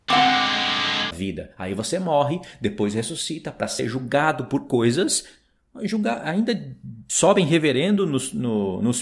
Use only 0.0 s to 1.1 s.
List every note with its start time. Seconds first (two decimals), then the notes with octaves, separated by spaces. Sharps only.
0.10 D3 G#3 C4 F#5 D6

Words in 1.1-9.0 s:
vida. Aí você morre, depois ressuscita para ser julgado por coisas. Ainda sobem reverendo nos, no, nos